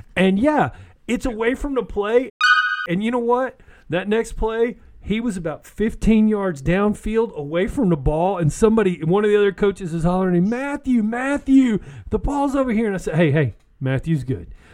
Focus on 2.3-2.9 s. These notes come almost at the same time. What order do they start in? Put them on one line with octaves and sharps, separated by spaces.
D#6 F#6 G6